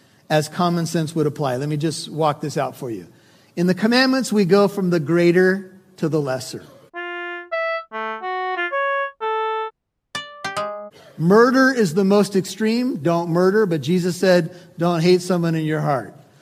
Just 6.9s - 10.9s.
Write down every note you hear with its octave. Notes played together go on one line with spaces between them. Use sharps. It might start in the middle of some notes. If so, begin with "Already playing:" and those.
F4
E5
A3
F#4
F4
C#5
A4
D5
G4
G#3